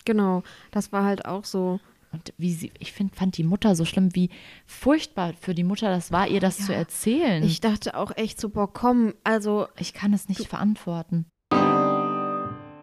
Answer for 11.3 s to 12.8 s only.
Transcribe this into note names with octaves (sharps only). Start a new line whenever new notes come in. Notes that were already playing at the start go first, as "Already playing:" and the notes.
D3 G3 B3 C4 D#4 D#6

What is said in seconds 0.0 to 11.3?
genau, das war halt auch so, Und wie sie, ich find, fand die Mutter so schlimm, wie furchtbar für die Mutter das war, ihr das zu erzählen. ich dachte auch echt so, boah, komm, also, ich kann es nicht verantworten.